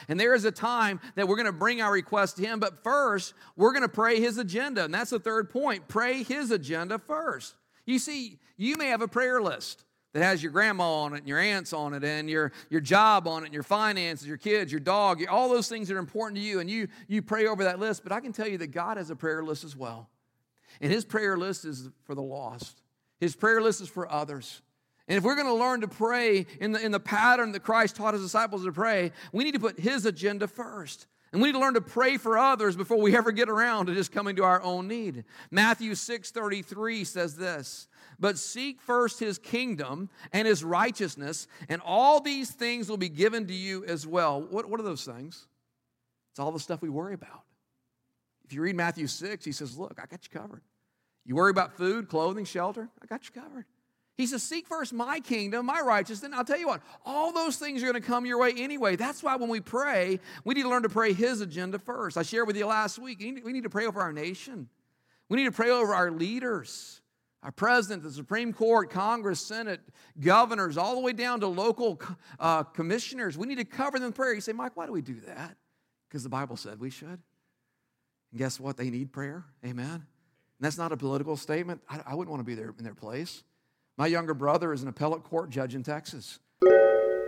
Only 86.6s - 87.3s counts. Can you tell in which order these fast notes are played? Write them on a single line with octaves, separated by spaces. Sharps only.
F#4 C#5 A4